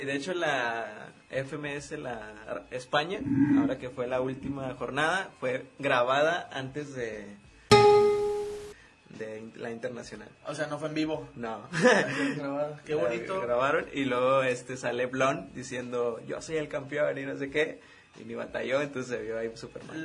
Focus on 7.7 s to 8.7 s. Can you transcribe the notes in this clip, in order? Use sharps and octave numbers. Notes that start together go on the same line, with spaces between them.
G#4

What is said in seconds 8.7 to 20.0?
de la internacional. O sea, no fue en vivo. No. Qué bonito. Grabaron y luego este sale Blon diciendo yo soy el campeón y no sé qué. Y ni batalló, entonces se vio ahí súper mal.